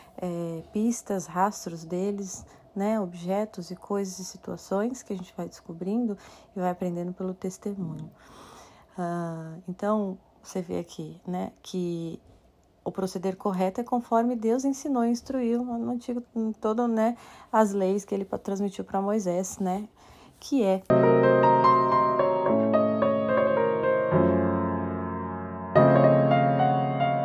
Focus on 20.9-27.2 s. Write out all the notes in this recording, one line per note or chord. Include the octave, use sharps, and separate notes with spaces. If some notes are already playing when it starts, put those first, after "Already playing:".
Already playing: C3 F#3 A3 C4 D#5
A#4
C5
A#5
C6
C6
C#5
A2 A3 C#4 C#5
D#5
C#5
C5
C#5
C5
A#4
C5
F#2 F3 A3 C#4
C#3 F3 A3 C4 D#5
C5
C#5
D#5
F5
F#5
F5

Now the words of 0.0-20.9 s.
é, pistas, rastros deles, né, objetos e coisas e situações que a gente vai descobrindo e vai aprendendo pelo testemunho. Ah, então, você vê aqui, né, que o proceder correto é conforme Deus ensinou e instruiu no antigo, em todo, né, as leis que ele transmitiu para Moisés, né, que é